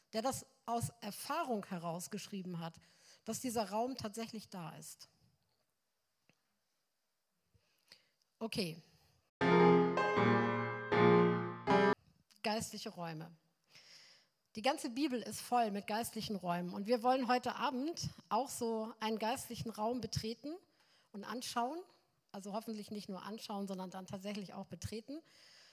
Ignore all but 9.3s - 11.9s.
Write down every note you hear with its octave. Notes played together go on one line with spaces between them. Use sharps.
C3 F3 G#3
A#4
G#4
G#4 C5
A#2 G3
A#2 F3 G#3
C3 G3 G#4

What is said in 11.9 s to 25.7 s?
geistliche Räume. Die ganze Bibel ist voll mit geistlichen Räumen und wir wollen heute Abend auch so einen geistlichen Raum betreten und anschauen also hoffentlich nicht nur anschauen, sondern dann tatsächlich auch betreten.